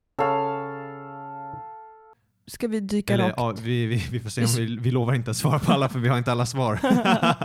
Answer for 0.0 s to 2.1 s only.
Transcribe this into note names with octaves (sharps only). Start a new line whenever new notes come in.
C#3 A4 C#5 F5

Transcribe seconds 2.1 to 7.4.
ska vi dyka eller rakt. ja, vi, vi, vi får se om vi, vi lovar inte att svara på alla för vi har inte alla svar.